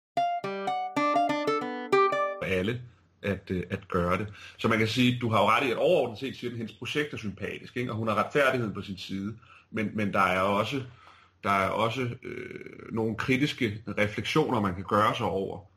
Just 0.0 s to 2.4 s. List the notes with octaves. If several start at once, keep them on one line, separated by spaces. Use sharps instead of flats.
F5
G3
F#5
D4
F5
D4
A4
B3
G4
D5